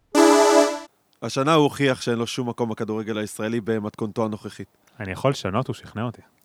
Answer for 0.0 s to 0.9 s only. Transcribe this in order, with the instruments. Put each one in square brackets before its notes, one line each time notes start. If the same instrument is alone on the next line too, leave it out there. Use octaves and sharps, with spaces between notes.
[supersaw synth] D4 E4 [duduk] G#4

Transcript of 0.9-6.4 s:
השנה הוא הוכיח שאין לו שום מקום בכדורגל הישראלי במתכונתו הנוכחית. אני יכול לשנות, הוא שכנע אותי.